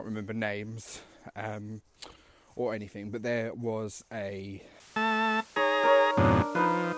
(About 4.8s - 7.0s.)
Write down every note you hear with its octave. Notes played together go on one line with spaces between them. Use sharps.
A3 A5
D#4 G#4 C#5 A#5
A#4 C#5
F2 G#2 B2 D4
F3 D#4 B4